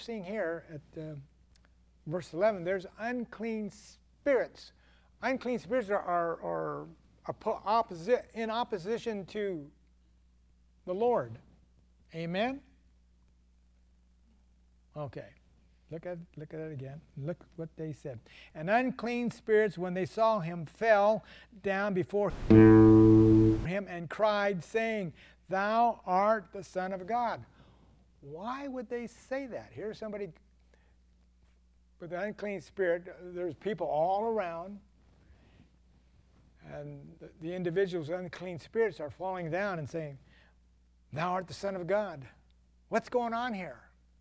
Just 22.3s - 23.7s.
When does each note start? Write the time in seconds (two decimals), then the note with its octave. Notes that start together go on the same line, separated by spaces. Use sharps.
22.50 A2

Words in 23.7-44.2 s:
him and cried, saying, Thou art the Son of God. Why would they say that? Here's somebody But the unclean spirit, there's people all around, and the, the individuals, unclean spirits, are falling down and saying, Thou art the Son of God. What's going on here?